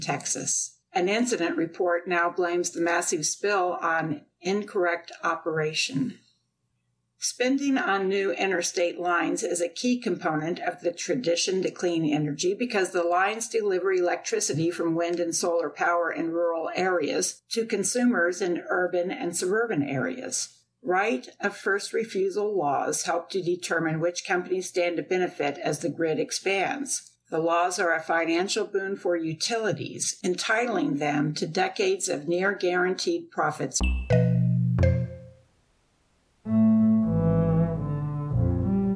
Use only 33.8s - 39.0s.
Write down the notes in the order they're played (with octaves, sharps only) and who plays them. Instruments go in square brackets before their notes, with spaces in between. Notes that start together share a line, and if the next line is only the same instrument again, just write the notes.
[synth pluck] B1 E7
[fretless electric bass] B2 F3 C#4 [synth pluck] B4 D#5
[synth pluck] F2 C5
[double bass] A2 A3
G#1 E3
D3
A#1 F2
G3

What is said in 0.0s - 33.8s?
Texas. An incident report now blames the massive spill on incorrect operation. Spending on new interstate lines is a key component of the transition to clean energy because the lines deliver electricity from wind and solar power in rural areas to consumers in urban and suburban areas. Right of first refusal laws help to determine which companies stand to benefit as the grid expands. The laws are a financial boon for utilities, entitling them to decades of near guaranteed profits